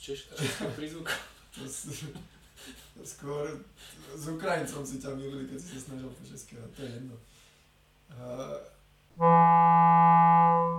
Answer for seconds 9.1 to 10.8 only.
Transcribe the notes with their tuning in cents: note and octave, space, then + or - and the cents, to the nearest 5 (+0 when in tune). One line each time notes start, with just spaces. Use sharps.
E3 +35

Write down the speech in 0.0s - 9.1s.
češkou prízvukom. Skôr s Ukrajincom si ťa milili, keď si sa snažil po české, to je jedno. Uh,